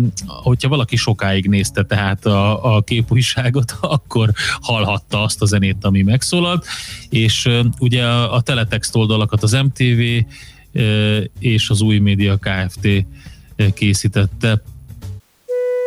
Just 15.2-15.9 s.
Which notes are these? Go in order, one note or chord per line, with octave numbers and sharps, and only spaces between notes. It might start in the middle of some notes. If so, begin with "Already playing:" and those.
B4